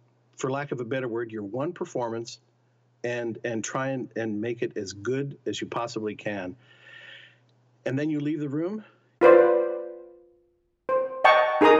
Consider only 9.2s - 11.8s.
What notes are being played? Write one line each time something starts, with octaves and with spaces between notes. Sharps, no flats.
F4 B4 C5 D5
C5
D#5 F#5 G5 A5 C#6
D#4 G#4 A#4 A#5 D#6